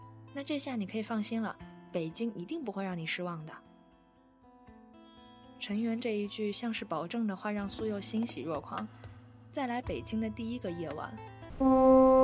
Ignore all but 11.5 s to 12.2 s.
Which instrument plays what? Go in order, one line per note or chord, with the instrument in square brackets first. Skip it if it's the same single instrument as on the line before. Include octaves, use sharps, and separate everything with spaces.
[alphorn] C4